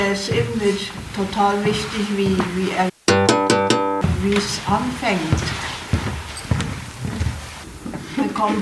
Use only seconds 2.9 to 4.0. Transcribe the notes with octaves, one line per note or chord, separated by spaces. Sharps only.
G2
G2
G2
G2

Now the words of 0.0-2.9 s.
es Image total wichtig, wie, wie,